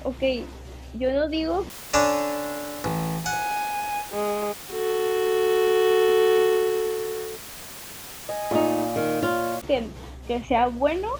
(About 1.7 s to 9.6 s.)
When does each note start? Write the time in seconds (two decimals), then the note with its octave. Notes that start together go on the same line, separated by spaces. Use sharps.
1.94 D3 C#4 D4
2.84 A1
3.26 F#5 G#5
4.13 G#3
4.71 F#4 A4
8.29 D#5 G#5
8.51 A#2 A3 D#4
8.96 D#3
9.23 F4 C#5